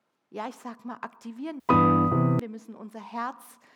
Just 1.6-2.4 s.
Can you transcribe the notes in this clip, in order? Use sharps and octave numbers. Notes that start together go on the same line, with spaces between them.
G2 E3 B3 B5 D#6
C3 E3 B3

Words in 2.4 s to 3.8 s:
Wir müssen unser Herz